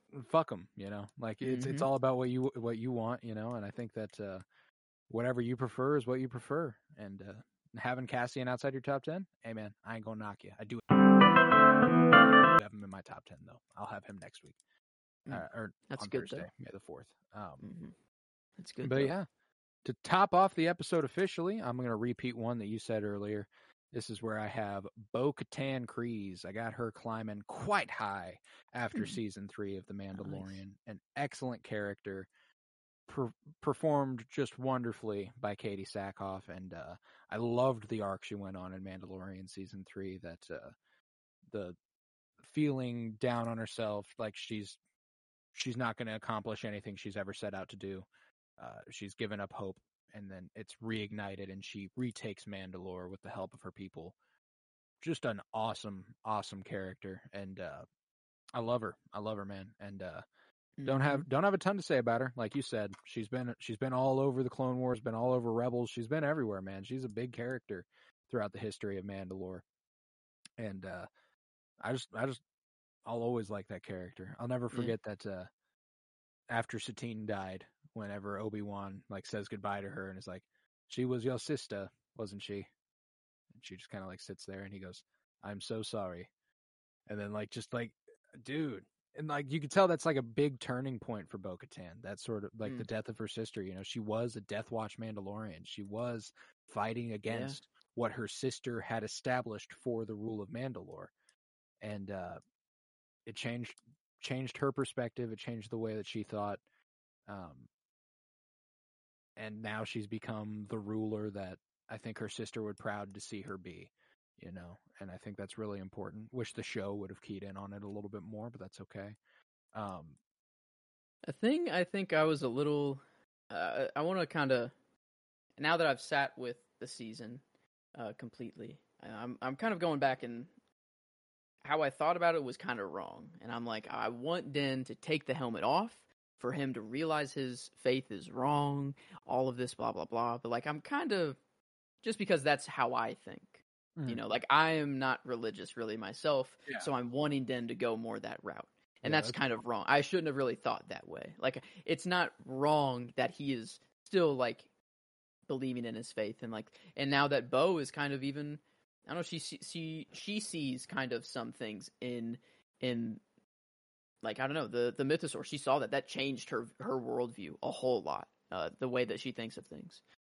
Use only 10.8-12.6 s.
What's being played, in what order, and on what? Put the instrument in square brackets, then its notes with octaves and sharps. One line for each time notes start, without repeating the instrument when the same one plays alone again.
[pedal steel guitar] D3 G3 C4
E3 B3 B4 D5
C5 E5
D3 A3 C4 C5 E5
E3 B3
D3 A3 C4 D5 F5
D5
E3 C5 E5